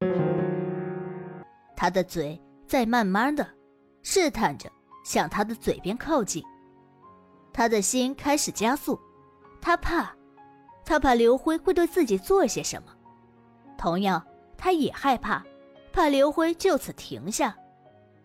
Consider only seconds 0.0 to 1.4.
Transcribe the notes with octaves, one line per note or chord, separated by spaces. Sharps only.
F#3
F3
D#3
F3
F#3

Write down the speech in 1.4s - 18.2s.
他的嘴在慢慢的试探着向他的嘴边靠近。他的心开始加速，他怕，他怕刘辉会对自己做些什么。同样，他也害怕。怕刘辉就此停下，